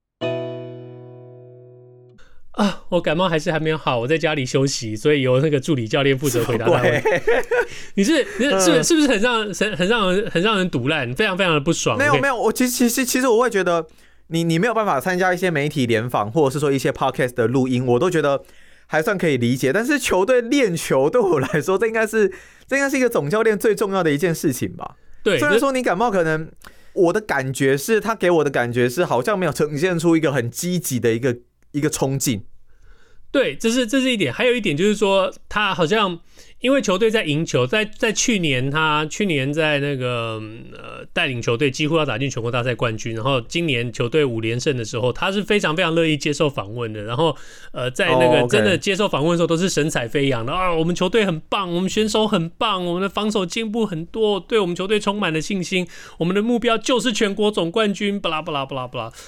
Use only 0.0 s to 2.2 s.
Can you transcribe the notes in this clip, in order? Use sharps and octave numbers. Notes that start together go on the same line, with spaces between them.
B2 E4 A5 D#6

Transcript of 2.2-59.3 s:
啊，我感冒还是还没有好，我在家里休息，所以由那个助理教练负责回答他问题。你是你是是不是是不是很让很很让人很让人毒烂，非常非常的不爽？没有没有，我其实其实其实我会觉得 你你没有办法参加一些媒体联访，或者是说一些 podcast 的录音，我都觉得 还算可以理解。但是球队练球对我来说，这应该是这应该是一个总教练最重要的一件事情吧？对，虽然说你感冒，可能我的感觉是他给我的感觉是好像没有呈现出一个很积极的一个。一个冲劲，对，这是这是一点。还有一点就是说，他好像因为球队在赢球，在在去年他去年在那个呃带领球队几乎要打进全国大赛冠军，然后今年球队五连胜的时候，他是非常非常乐意接受访问的。然后呃，在那个真的接受访问的时候，都是神采飞扬的啊，我们球队很棒，我们选手很棒，我们的防守进步很多，对我们球队充满了信心，我们的目标就是全国总冠军，巴拉巴拉巴拉巴拉。